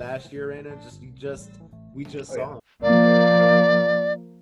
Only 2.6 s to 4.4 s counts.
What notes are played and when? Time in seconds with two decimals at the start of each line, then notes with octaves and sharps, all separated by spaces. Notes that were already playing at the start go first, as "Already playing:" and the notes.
2.82 F3 A#3 D5